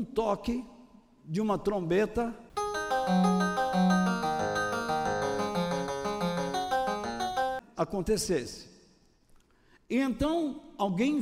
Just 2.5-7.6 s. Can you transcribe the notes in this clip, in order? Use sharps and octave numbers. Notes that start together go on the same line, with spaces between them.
G#4
D#4
C4
F#3
G#4
D#4
C4
F#3
D#4
A#3
D#3
G#2
D#4
A#3
D#3
G#2
C#3
G#3
F3
C#3
C#3
G#3
F3
C#3
F#4
C4
G#3
A#2
F#4
C4